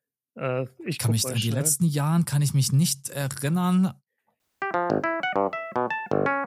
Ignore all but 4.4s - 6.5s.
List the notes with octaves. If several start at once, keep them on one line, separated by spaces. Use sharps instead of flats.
G4
F3
G#1
E4
F#5
G2
E5
B2
A5
G1
C#4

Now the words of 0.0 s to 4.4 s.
äh, ich kann mich an die letzten Jahren kann ich mich nicht erinnern.